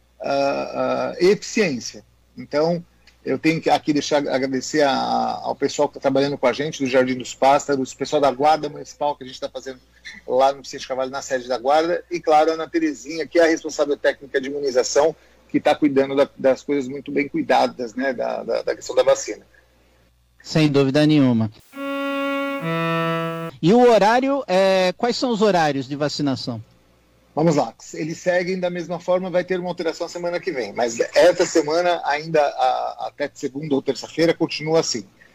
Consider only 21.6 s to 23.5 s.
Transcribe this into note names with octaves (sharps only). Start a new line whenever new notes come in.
C#4
E3